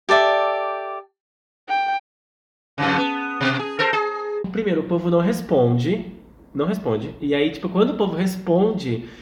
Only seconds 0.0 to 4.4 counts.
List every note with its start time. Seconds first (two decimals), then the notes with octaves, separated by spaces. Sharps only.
0.09 G4 A4 D5 E5
1.69 G5
2.78 F2 G#2 C#3
2.98 B3
3.41 B2
3.59 G#4
3.79 A4 A#4 C5
3.93 G#4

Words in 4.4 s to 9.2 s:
primeiro, o povo não responde. Não responde. E aí, tipo, quando o povo responde,